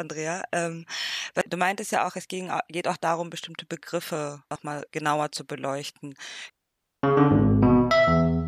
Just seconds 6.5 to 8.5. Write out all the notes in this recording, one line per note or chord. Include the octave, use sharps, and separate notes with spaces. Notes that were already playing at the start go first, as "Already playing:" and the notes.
C#3
D3
G#1
B2
E5
E2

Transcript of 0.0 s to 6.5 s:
Andrea. Ähm, du meintest ja auch, es ging, geht auch darum, bestimmte Begriffe nochmal genauer zu beleuchten.